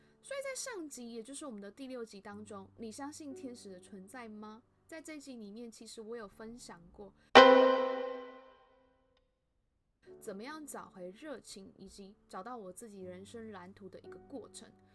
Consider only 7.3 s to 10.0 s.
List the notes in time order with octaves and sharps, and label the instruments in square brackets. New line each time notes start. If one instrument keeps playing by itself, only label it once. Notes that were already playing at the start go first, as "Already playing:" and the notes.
[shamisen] C4 B4 C5